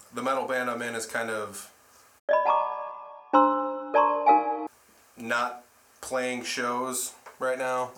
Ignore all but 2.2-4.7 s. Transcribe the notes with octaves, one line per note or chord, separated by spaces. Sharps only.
D5 D#5 B5
F#5 A5 A#5 C#6 D6
D4 C5 A#5 C6 E6
A#4 D5 A5 A#5 C6 C#6
D#4 A#4 F5 G#5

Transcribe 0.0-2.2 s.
the metal band I'm in is kind of